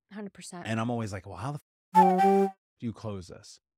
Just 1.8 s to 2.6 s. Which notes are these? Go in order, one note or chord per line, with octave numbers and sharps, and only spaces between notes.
F#3 A5
G5
F#5
G3 G5